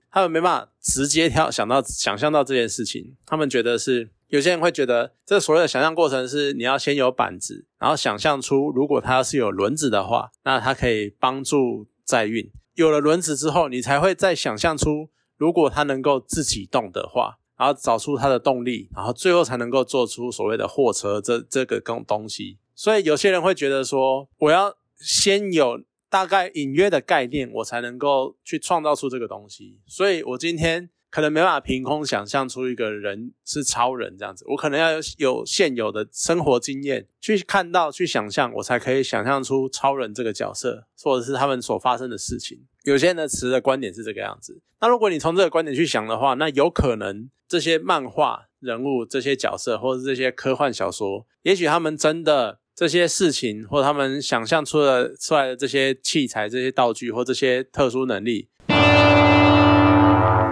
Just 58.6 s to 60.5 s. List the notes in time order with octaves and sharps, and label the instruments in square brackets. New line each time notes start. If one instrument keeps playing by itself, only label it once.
[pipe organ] F#2 A2 [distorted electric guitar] D4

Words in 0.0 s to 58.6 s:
他们没办法直接跳想到想象到这件事情，他们觉得是。有些人会觉得，这所谓的想象过程是你要先有板子，然后想象出如果它是有轮子的话，那它可以帮助载运。有了轮子之后，你才会再想象出如果它能够自己动的话，然后找出它的动力，然后最后才能够做出所谓的货车这这个东东西。所以有些人会觉得说，我要先有大概隐约的概念，我才能够去创造出这个东西。所以我今天。可能没办法凭空想象出一个人是超人这样子，我可能要有有现有的生活经验去看到、去想象，我才可以想象出超人这个角色，或者是他们所发生的事情。有些人的词的观点是这个样子。那如果你从这个观点去想的话，那有可能这些漫画人物、这些角色，或者这些科幻小说，也许他们真的这些事情，或他们想象出的出来的这些器材、这些道具或这些特殊能力。